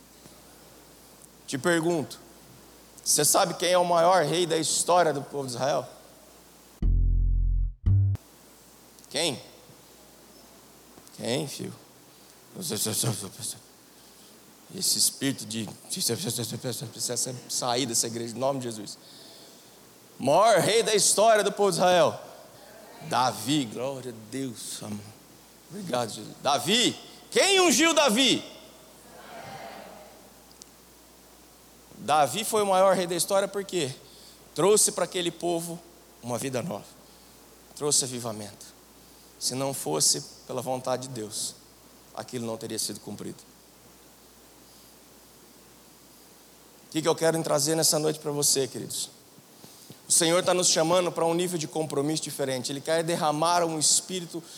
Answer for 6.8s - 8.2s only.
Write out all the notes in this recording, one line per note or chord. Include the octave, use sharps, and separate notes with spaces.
F1
G2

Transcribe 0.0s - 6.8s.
Te pergunto, você sabe quem é o maior rei da história do povo de Israel?